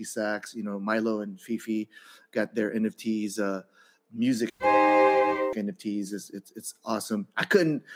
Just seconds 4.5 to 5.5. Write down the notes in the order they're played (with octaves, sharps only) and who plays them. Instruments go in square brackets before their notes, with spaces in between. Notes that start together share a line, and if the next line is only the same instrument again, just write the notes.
[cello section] D#4 G4 C5 [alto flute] G#5